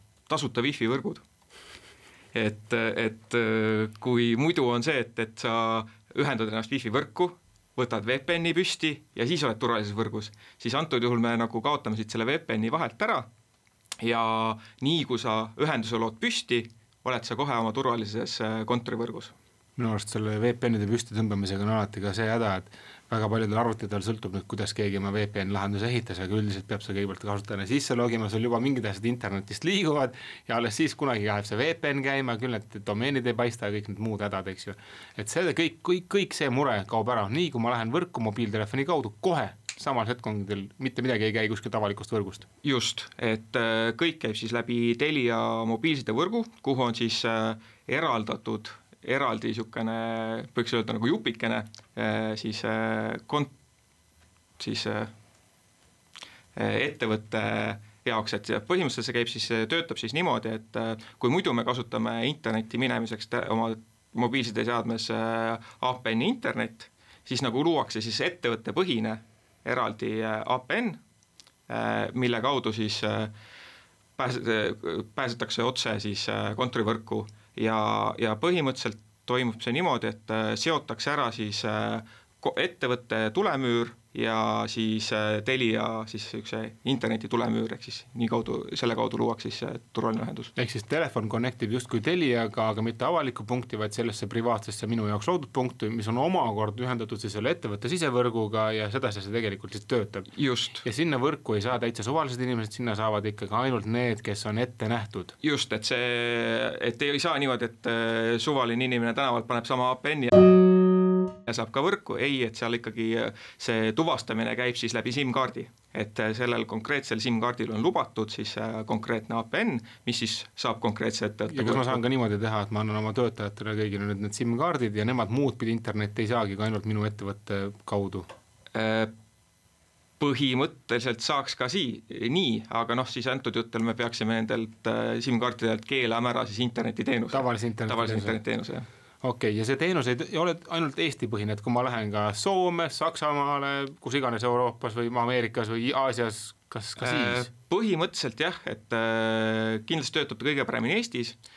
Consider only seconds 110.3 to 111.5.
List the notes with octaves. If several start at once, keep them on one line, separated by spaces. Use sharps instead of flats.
F#3 D#5